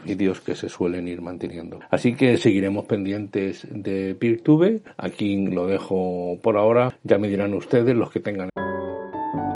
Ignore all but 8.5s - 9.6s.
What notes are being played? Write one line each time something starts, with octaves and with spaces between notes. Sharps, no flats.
F#2 G3 C#5 B5 G#6
A4
D#4 A5
G1 D4 F#5